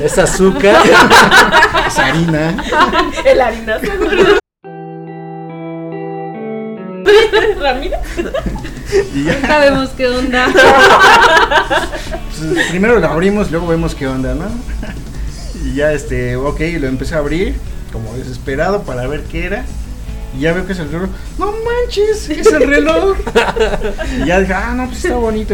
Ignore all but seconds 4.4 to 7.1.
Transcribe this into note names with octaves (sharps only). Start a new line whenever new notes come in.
E3 G4
G4
E4
G4
D3 A3
E3
F#3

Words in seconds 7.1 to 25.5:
Ramírez. Y ya, Sabemos qué onda. pues, primero lo abrimos, luego vemos qué onda, ¿no? Y ya, este, ok, lo empecé a abrir, como desesperado para ver qué era. Y ya veo que es el reloj. No manches, es el reloj. y ya dije, ah, no, pues está bonito.